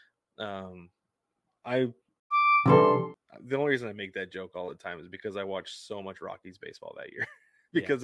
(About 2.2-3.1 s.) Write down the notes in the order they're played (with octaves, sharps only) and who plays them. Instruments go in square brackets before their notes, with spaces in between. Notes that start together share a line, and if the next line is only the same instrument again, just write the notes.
[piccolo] D6
[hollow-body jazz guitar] C3 E3 G3 D4 A4 [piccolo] C6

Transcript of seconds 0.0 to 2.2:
Um, I